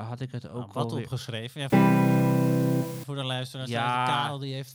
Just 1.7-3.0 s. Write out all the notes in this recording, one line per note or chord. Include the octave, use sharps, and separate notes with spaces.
C3 E3 G3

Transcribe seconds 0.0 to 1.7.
had ik het ook nou, Wat opgeschreven? Ja,